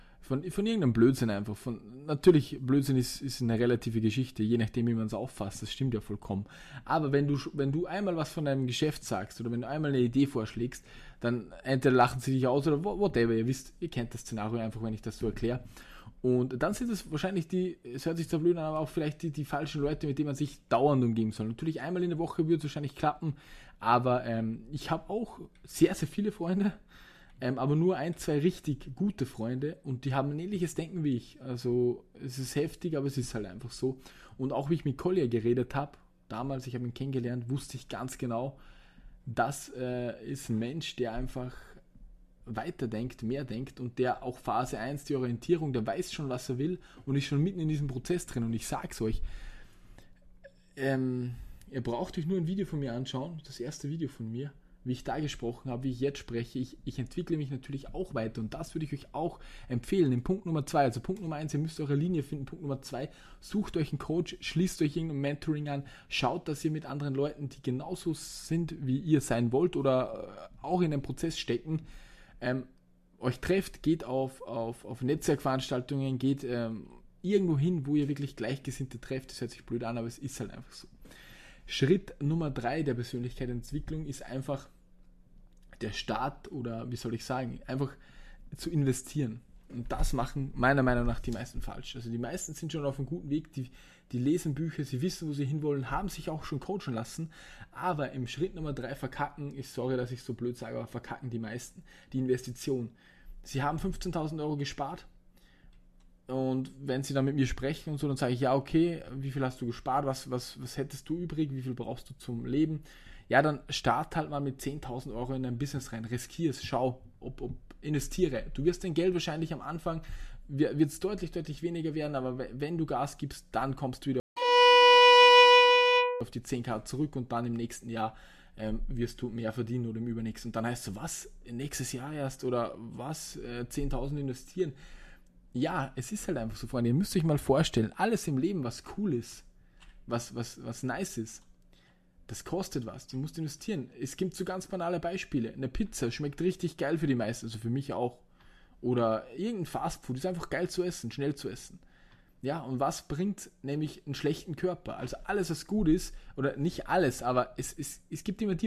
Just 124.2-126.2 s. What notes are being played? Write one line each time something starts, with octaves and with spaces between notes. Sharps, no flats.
B4